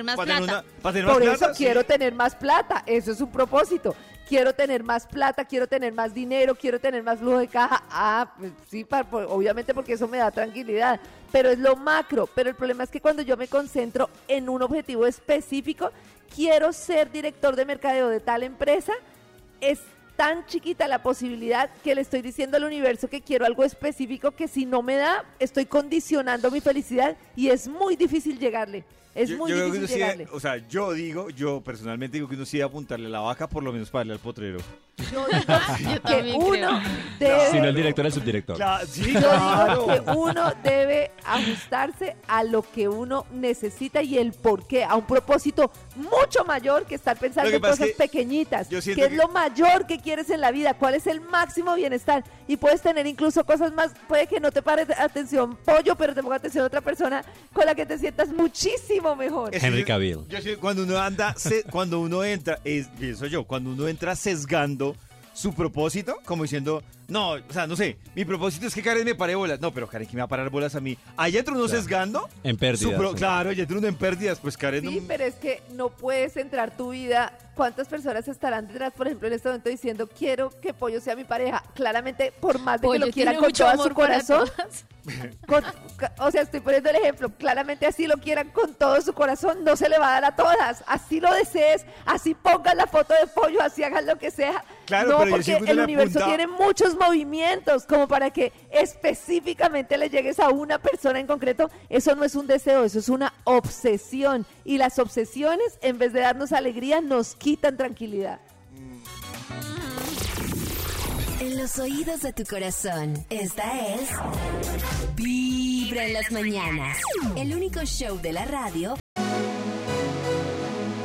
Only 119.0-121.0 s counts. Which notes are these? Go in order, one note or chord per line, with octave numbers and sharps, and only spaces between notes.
A2 G#3 B3 F#4 F#5
F#2 C#3 E3 B3 B4 B5
B4 B5
A2 G#3 B3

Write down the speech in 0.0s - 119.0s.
más para plata. una- para tener Por más eso plata, sí. quiero tener más plata, eso es un propósito. Quiero tener más plata, quiero tener más dinero, quiero tener más flujo de caja. Ah, pues sí, obviamente porque eso me da tranquilidad, pero es lo macro. Pero el problema es que cuando yo me concentro en un objetivo específico, quiero ser director de mercadeo de tal empresa, es tan chiquita la posibilidad que le estoy diciendo al universo que quiero algo específico que si no me da, estoy condicionando mi felicidad y es muy difícil llegarle. Es Yo- muy yo creo que difícil sí llegarle. debe- o sea, yo digo, yo personalmente digo que uno sí debe apuntarle a la vaca por lo menos para darle al potrero. Yo digo Yo que uno creo. debe Si no el director, el subdirector. Cla- sí, Yo claro. digo que uno debe ajustarse a lo que uno necesita y el por qué, a un propósito mucho mayor que estar pensando que en cosas es que pequeñitas. yo ¿Qué siento es que- lo mayor que quieres en la vida? ¿Cuál es el máximo bienestar? Y puedes tener incluso cosas más, puede que no te pare atención pollo, pero te ponga atención otra persona con la que te sientas muchísimo mejor. Es Henry Cavill. Yo sí, cuando uno anda, se- cuando uno entra, es, pienso yo, cuando uno entra sesgando su propósito, como diciendo, no, o sea, no sé, mi propósito es que Karen me pare bolas. No, pero Karen, que me va a parar bolas a mí? Allá entra uno Claro. sesgando. En pérdidas. pro- sí. claro, allá entra uno en pérdidas, pues Karen Sí, no- pero es que no puedes centrar tu vida. ¿Cuántas personas estarán detrás, por ejemplo, en este momento diciendo quiero que Pollo sea mi pareja? Claramente, por más de que lo quieran tiene con todo su corazón, con- o sea, estoy poniendo el ejemplo. Claramente, así lo quieran con todo su corazón, no se le va a dar a todas. Así lo desees, así pongan la foto de Pollo, así hagan lo que sea. Claro, no, pero porque el universo tiene muchos movimientos como para que específicamente le llegues a una persona en concreto. Eso no es un deseo, eso es una obsesión. Y las obsesiones, en vez de darnos alegría, nos quitan tranquilidad. En los oídos de tu corazón, esta es Vibra en las mañanas. El único show de la radio